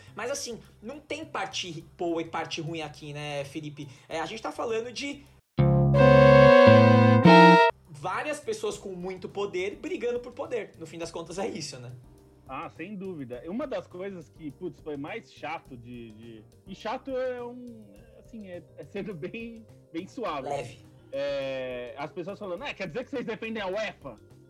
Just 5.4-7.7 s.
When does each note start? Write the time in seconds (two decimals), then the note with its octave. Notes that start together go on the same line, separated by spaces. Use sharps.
5.59 C#2 F3
5.96 B3 C5 C#5
6.67 A2
7.25 F3 D#4 E4 A#4 E5 G#5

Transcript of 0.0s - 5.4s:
Mas assim, não tem parte boa e parte ruim aqui, né, Felipe? É, a gente tá falando de